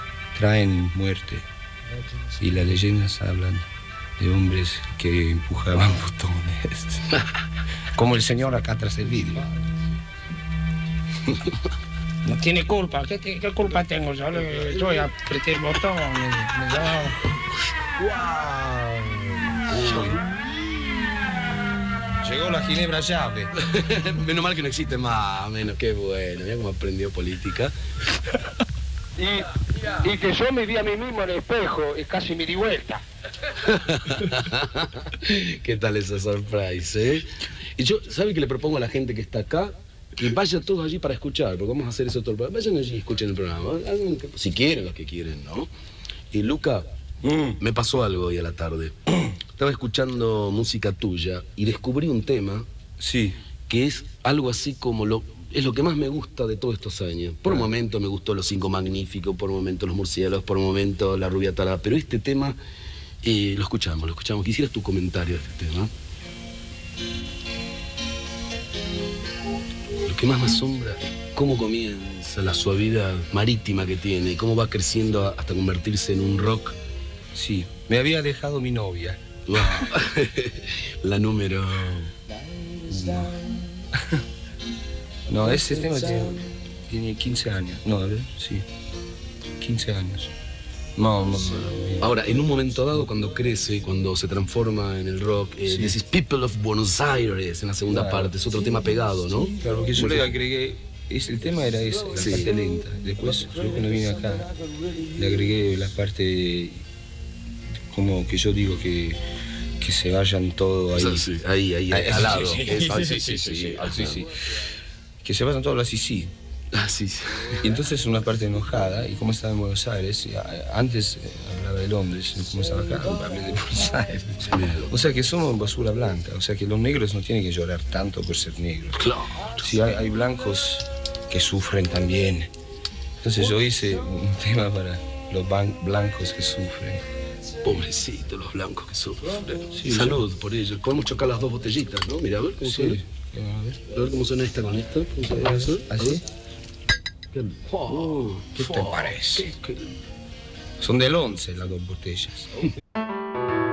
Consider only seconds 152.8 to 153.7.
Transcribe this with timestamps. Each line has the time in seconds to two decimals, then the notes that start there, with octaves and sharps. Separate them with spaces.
152.95 A3
153.09 G3
153.34 B2
153.48 A2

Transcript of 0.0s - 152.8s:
traen muerte. Y las leyendas hablan de hombres que empujaban botones. Como el señor acá tras el vidrio. No tiene culpa. ¿Qué, te- qué culpa tengo? Yo, le- yo apreté el botón. y- y Llegó la ginebra llave. menos mal que no existe más, menos qué bueno. Mira cómo aprendió política. Y, y que yo me vi a mí mismo en el espejo y casi me di vuelta. ¿Qué tal esa surprise, eh? Y yo, ¿sabe qué le propongo a la gente que está acá? Que vaya todos allí para escuchar, porque vamos a hacer eso todo el programa. Vayan allí y escuchen el programa. Que- Si quieren, los que quieren, ¿no? Y Luca, me pasó algo hoy a la tarde. Estaba escuchando música tuya y descubrí un tema Sí, que es algo así como lo es lo que más me gusta de todos estos años. Por un momento me gustó Los Cinco Magníficos, por un momento Los Murciélagos, por un momento La Rubia Tarada, pero este tema eh, lo escuchamos, lo escuchamos. Quisieras tu comentario de este tema. Lo que más me asombra, cómo comienza la suavidad marítima que tiene, y cómo va creciendo hasta convertirse en un rock. Sí. Me había dejado mi novia. Wow. la número... No, ese tema tiene, tiene 15 años. No, a ver, sí. 15 años. No, no, no. Ahora, en un momento dado, cuando crece, cuando se transforma en el rock, eh, Sí. People of Buenos Aires en la segunda Claro. parte, es otro tema pegado, ¿no? Claro, porque yo le agregué, es, el tema era ese, la Sí. parte lenta. Después, yo cuando vine acá, le agregué la parte, como que yo digo que, que se vayan todo ahí. Sí, ahí, ahí, Ahí, al lado. sí, sí, sí. Que se vayan todos así, sí. Ah, sí, sí. Y entonces una parte enojada, y como estaba en Buenos Aires, y, a- antes eh, hablaba de Londres, como estaba acá, hablé de Buenos Aires. O sea que somos basura blanca, o sea que los negros no tienen que llorar tanto por ser negros. Claro. Sí, hay, hay blancos que sufren también. Entonces yo hice un tema para los blancos que sufren. Pobrecitos los blancos que sufren. Sí, Salud por ellos. Podemos chocar las dos botellitas, ¿no? Mira, a ver cómo suena. Sí. A ver. A ver cómo suena esta con esta. ¿Cómo suena ¿Así? Oh, ¿Qué te parece? qué- qué- Son del 11 las dos botellas.